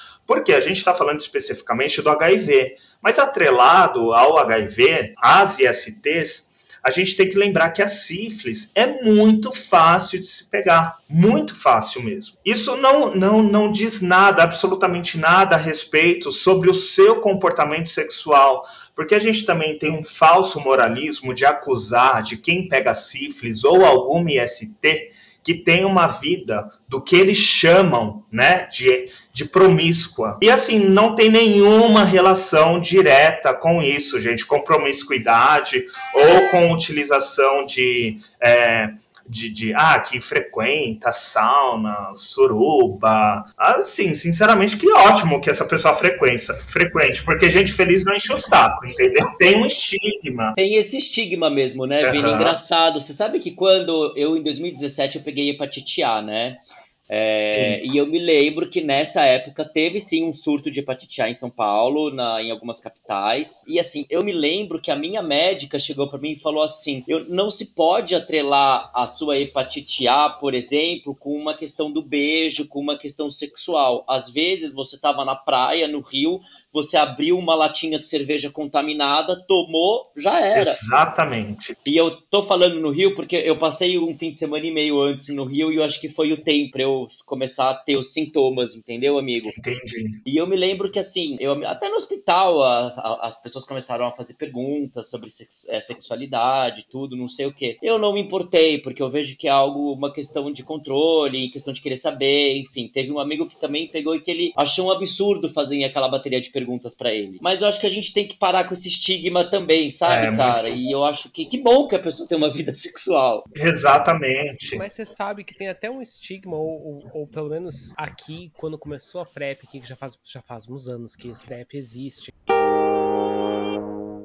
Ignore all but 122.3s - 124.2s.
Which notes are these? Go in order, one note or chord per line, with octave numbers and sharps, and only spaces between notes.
G#2 G4 A#4